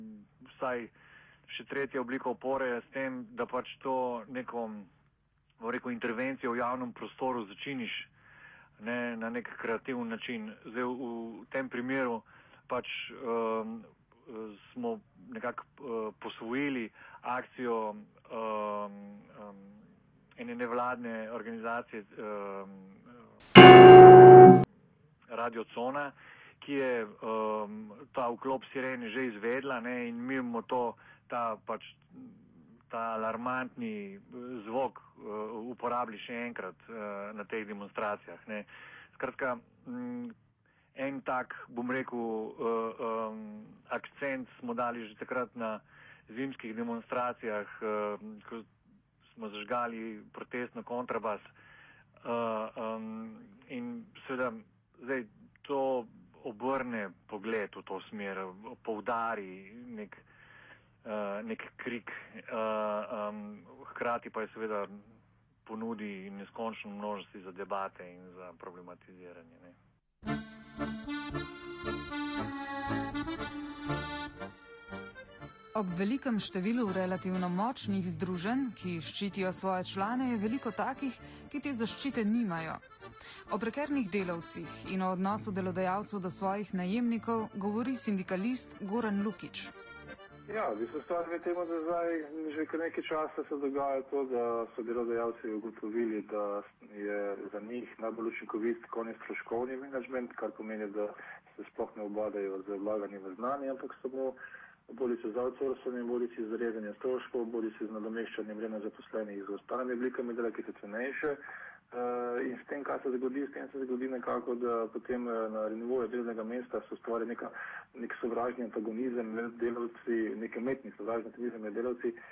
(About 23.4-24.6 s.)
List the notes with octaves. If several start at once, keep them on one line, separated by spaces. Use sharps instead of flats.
C3 F#3 C4 F4 F#4